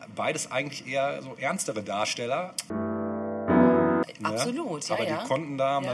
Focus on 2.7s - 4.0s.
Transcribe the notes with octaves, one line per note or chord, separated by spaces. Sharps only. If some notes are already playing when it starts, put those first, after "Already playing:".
Already playing: G2 E3 A3
F#2 E3 B3 E4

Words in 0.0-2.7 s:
beides eigentlich eher so ernstere Darsteller.